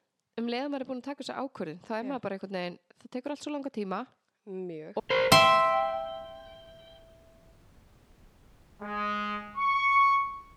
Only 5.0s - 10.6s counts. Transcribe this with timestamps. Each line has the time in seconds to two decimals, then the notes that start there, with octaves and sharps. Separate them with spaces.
5.10 A#4 C5
5.32 E5 G5 C6
8.81 G#3
9.57 C#6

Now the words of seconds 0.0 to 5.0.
um leiðum maður er búin að taka þessu ákvörðin þá er Já. maður bara einhvern veginn, það tekur allt svo langa tíma Mjög.